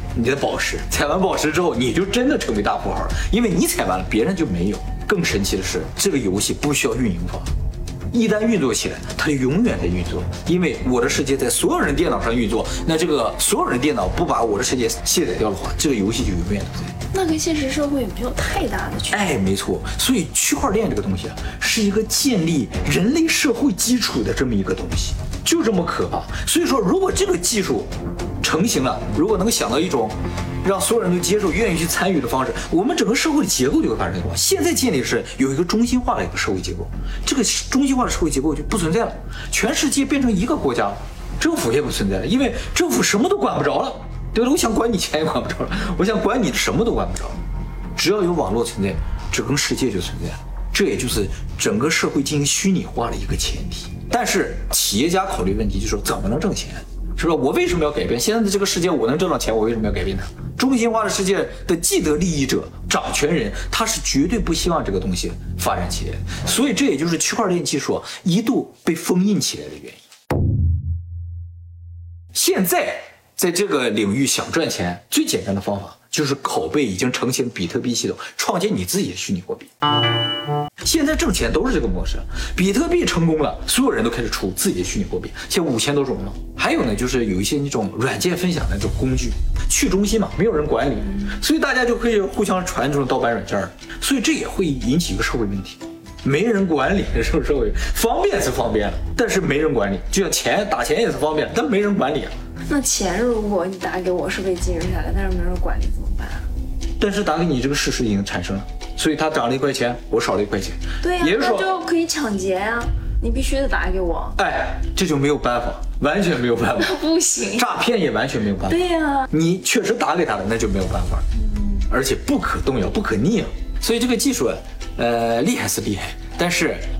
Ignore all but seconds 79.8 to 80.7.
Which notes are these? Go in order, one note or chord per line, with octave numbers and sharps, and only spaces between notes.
A#2 D3 F#7
D4 E4
D3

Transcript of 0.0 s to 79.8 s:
你的宝石，采完宝石之后，你就真的成为大富豪了，因为你采完了，别人就没有。更神奇的是，这个游戏不需要运营方。一旦运作起来，它就永远在运作，因为我的世界在所有人电脑上运作。那这个所有人电脑不把我的世界卸载掉的话，这个游戏就永远都在。那跟现实社会也没有太大的区别。哎，没错。所以区块链这个东西啊，是一个建立人类社会基础的这么一个东西，就这么可怕。所以说，如果这个技术成型了，如果能够想到一种让所有人都接受、愿意去参与的方式，我们整个社会的结构就会发生变化。现在建立是有一个中心化的一个社会结构，这个中心化的社会结构就不存在了，全世界变成一个国家了，政府也不存在了，因为政府什么都管不着了，对了？我想管你钱也管不着了，我想管你什么都管不着。只要有网络存在，整个世界就存在了。这也就是整个社会进行虚拟化的一个前提。但是企业家考虑问题就是说，怎么能挣钱？是吧？我为什么要改变现在的这个世界？我能挣到钱，我为什么要改变它？中心化的世界的既得利益者、掌权人，他是绝对不希望这个东西发展起来。所以这也就是区块链技术一度被封印起来的原因。现在在这个领域想赚钱，最简单的方法就是拷贝已经成型的比特币系统，创建你自己的虚拟货币。